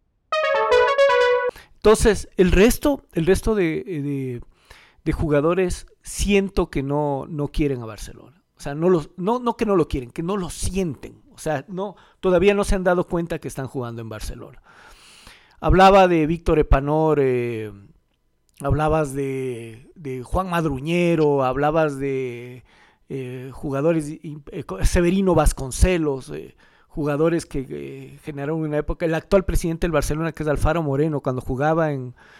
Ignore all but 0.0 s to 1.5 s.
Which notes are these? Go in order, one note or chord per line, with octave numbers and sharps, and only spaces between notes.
D#5
C#5
A4
B4
C#5
C#5
B4
B4